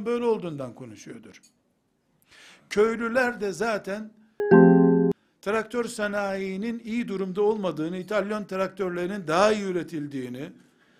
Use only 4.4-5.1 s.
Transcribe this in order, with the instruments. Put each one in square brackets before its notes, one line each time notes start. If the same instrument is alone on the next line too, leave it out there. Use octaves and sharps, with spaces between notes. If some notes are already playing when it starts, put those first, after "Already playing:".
Already playing: [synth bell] G#4
F3 A3 C4 G4